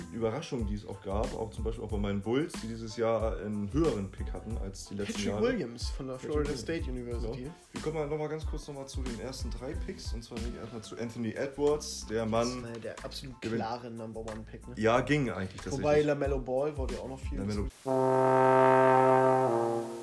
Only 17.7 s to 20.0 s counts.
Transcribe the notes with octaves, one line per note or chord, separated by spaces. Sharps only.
C3
A#2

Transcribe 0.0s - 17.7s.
Überraschungen, die es auch gab. Auch zum Beispiel auch bei meinen Bulls, die dieses Jahr einen höheren Pick hatten als die letzten Patrick Jahre. Williams von der Florida. State Genau. University. Wir kommen mal noch mal ganz kurz noch mal zu den ersten drei Picks. Und zwar erstmal zu Anthony Edwards, der Das Mann. war der absolut klare Number One Pick. Ne? Ja, ging eigentlich Wobei. LaMelo Ball wurde auch noch viel. Lamelo diskutiert.